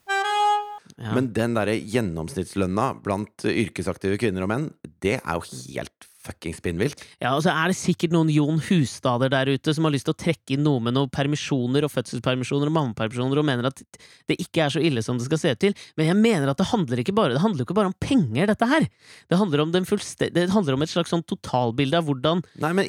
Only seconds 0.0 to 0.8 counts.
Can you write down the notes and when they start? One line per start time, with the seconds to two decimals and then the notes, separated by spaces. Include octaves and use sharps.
0.09 G4 G5
0.23 G#4 G#5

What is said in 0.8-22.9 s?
Ja. Men den derre gjennomsnittslønna blant yrkesaktive kvinner og menn, det er jo helt fuckings spinnvilt. Ja, og så er det sikkert noen Jon Husdader der ute som har lyst til å trekke inn noe med noen permisjoner og fødselspermisjoner og mammapermisjoner og mener at det ikke er så ille som det skal se ut til. Men jeg mener at det handler ikke bare Det handler ikke bare om penger, dette her. Det handler om, den det handler om et slags sånn totalbilde av hvordan Nei, men